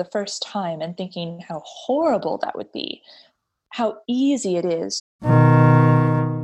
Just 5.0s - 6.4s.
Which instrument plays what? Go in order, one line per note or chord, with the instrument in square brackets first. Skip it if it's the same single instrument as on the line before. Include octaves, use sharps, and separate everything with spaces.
[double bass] B2 D#3